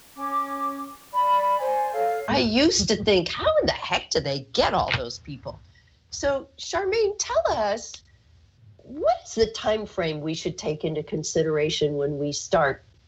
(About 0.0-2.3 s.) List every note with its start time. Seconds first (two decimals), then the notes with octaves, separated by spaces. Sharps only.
0.16 C#4 D6
1.13 D5 B5
1.59 C5 D5 G#5
1.92 A4 C#5 F5